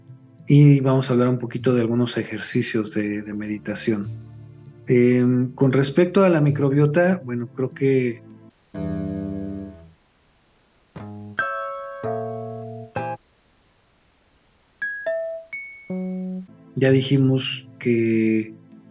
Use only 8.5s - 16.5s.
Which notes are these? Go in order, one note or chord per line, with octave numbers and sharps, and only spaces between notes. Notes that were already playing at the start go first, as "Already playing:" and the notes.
E2 G2
E2 G#2
C#5 E5 E6 G6
A#2 A4 E5 F5
A#2 E3 G4 C5 G#5
G#6
E5
C#7
F#3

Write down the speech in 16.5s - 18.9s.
ya dijimos que